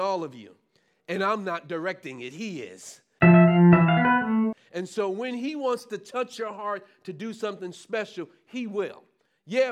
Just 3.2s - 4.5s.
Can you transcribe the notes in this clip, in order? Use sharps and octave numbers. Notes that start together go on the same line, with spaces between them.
F3 E5
E5
F3 F5
E3 E5
F5
B3
B4
A3